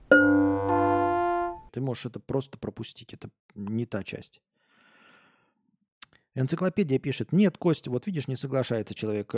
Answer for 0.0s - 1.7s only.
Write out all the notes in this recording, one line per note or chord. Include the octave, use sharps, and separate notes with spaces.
G2 D4 C5
F4 A5